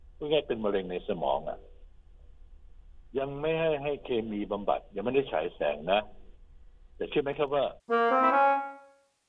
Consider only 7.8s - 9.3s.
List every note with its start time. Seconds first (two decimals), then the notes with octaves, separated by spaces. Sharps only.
7.90 A#3
8.11 C4
8.23 E4
8.32 C#4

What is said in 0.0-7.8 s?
พูดง่ายเป็นมะเร็งในสมองอะยังไม่ให้ให้เคมีบำบัด ยังไม่ได้ฉายแสงนะแต่เชื่อไหมครับว่า